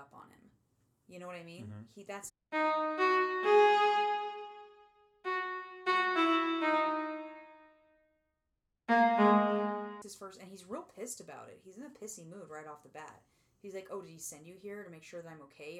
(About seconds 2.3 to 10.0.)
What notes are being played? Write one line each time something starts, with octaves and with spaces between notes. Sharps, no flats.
D#4
F#4
G#4
F#4
F#4
E4
D#4
A#3
G#3
G#3